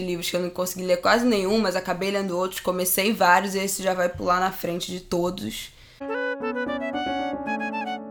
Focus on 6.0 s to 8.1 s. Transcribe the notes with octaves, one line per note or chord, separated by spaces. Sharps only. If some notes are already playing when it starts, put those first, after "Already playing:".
Already playing: C#4
A4
B4
B3 A4
B4
C#4 D5
E5
D4 F#5
C#4
D4
C#4
A3 G#5
G#5
A5
G#5
F#5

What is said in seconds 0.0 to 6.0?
livros que eu não consegui ler quase nenhum, mas acabei lendo outros, comecei vários e esse já vai pular na frente de todos.